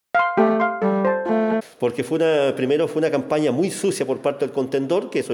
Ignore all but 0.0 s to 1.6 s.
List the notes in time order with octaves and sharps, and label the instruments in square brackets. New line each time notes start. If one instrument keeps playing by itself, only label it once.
[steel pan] F5 C6
[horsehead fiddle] A3 [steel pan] G4
[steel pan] F5 C6
[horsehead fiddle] G3 [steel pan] A4
[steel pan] C5 A5
[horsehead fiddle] A3 [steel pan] F4